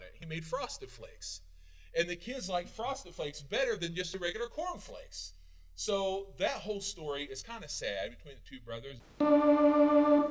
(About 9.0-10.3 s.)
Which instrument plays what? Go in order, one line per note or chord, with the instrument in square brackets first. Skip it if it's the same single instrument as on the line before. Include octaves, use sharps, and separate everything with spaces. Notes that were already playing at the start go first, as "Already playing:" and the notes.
[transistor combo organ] D4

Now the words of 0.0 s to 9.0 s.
it. He made frosted flakes. And the kids like frosted flakes better than just the regular corn flakes. So that whole story is kind of sad between the two brothers.